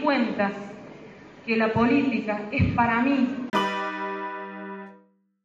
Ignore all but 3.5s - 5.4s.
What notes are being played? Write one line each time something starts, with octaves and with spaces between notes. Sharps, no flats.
G3 D#4 B4 D6 F#7